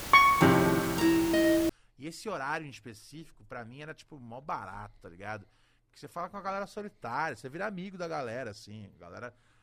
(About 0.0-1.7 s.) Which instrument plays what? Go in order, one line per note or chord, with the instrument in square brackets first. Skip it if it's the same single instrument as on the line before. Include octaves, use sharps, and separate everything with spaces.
[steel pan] C#6
[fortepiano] F2 A2 C3 [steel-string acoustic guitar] D#3 F3
[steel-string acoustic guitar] E4 A#5
D#5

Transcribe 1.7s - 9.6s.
E esse horário em específico, pra mim, era tipo mó barato, tá ligado? Porque você fala com a galera solitária, você vira amigo da galera, assim. A galera